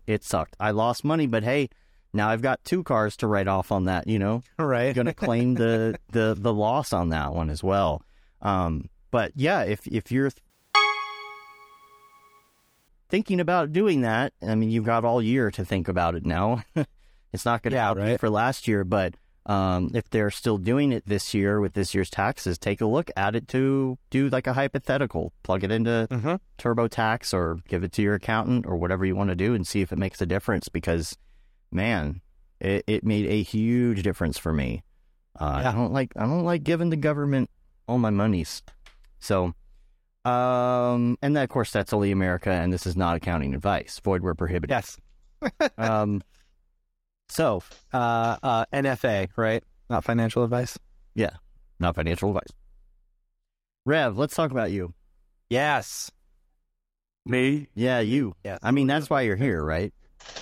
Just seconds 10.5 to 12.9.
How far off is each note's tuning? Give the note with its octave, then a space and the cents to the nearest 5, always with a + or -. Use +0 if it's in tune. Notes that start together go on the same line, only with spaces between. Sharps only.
G#4 +0 C#6 +0